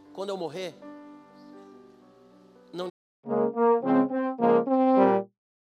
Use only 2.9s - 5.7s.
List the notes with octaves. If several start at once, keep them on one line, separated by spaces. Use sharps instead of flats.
C#3 G#3 A#3
A#3
C#3 F3 G#3 C4
C4
C#3 F3 G#3 A#3
C4
A#2 G3